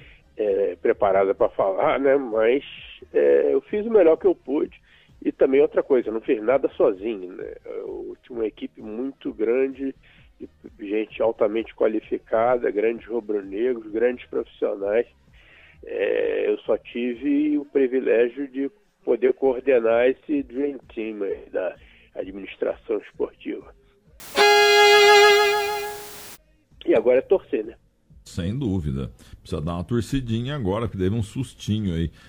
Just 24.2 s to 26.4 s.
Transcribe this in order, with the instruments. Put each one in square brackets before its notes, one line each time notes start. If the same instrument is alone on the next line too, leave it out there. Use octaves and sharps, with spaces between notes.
[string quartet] G#4 F5 G#5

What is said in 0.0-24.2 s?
é, preparada para falar, né? Mas é, eu fiz o melhor que eu pude. E também outra coisa, não fiz nada sozinho, né? Eu tinha uma equipe muito grande, gente altamente qualificada, grandes rubro-negros, grandes profissionais é, eu só tive o privilégio de poder coordenar esse Dream Team da administração esportiva.